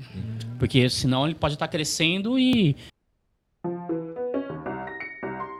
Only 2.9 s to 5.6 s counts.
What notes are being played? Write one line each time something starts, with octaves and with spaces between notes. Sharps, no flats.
F3
E3
B3
C#4
D#2
C2
A#6
C#7
C2
C6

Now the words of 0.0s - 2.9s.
Uhum. Porque senão ele pode estar tá crescendo e